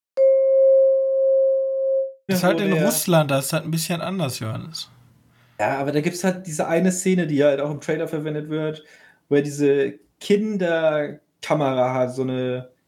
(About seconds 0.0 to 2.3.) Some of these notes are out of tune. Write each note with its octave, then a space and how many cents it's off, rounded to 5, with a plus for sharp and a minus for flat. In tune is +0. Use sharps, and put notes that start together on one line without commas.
C5 +40